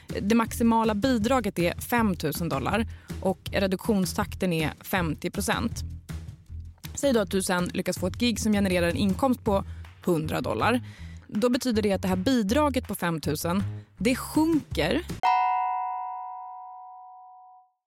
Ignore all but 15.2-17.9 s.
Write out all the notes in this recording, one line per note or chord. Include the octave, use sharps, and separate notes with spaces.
F#5 A#5 B5